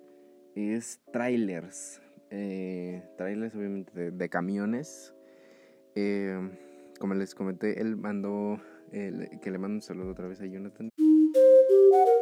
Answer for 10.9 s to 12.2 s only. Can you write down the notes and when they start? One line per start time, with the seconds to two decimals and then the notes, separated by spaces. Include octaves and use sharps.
10.99 D#4
11.35 C5
11.69 G4
11.92 F#5
12.06 A#4